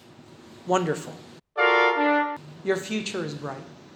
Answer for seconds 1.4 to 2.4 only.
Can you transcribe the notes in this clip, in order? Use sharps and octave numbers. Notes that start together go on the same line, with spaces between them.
F4 F#4 A4 A#4 D5 F5
D4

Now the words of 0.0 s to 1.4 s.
wonderful.